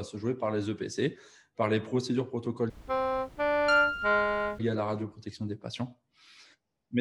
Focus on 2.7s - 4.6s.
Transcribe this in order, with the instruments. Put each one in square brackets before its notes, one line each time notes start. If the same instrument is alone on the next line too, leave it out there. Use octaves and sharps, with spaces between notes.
[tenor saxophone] C4
D4
[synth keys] F6
[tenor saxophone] G#3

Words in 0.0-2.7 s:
se jouer par les EPC, par les procédures protocoles